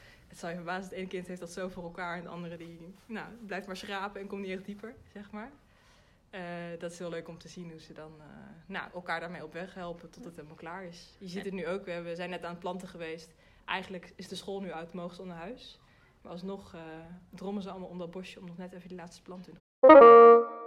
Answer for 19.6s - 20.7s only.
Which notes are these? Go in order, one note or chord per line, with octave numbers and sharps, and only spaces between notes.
C4
D#4
C#4
A#3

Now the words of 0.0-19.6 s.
Het zou je verbazen, het ene kind heeft dat zo voor elkaar. En de andere die, nou, blijft maar schrapen en komt niet echt dieper, zeg maar. Uh, dat is heel leuk om te zien hoe ze dan uh, nou, elkaar daarmee op weg helpen tot het helemaal klaar is. Je ziet het nu ook, we zijn net aan het planten geweest. Eigenlijk is de school nu uit, mogen ze onder huis. Maar alsnog uh, drommen ze allemaal om dat bosje om nog net even die laatste plant in de